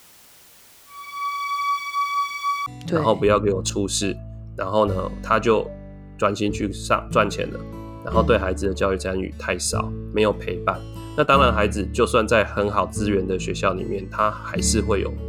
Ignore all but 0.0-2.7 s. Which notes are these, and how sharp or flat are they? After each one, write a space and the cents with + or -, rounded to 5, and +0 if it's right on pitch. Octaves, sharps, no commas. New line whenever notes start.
C#6 +45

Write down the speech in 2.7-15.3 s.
然后不要给我出事，然后呢，他就专心去上赚钱了，然后对孩子的教育参与太少，没有陪伴，那当然孩子就算在很好资源的学校里面，他还是会有